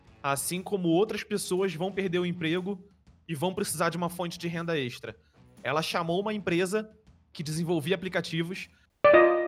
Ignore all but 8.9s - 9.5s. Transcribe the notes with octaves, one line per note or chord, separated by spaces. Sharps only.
D5
F4 D#5